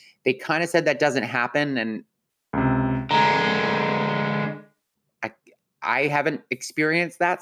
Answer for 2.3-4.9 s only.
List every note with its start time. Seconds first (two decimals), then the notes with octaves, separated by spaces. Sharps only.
2.53 C#2 C3
3.11 D3 G#3 A#5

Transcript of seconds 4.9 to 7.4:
I, I haven't experienced that.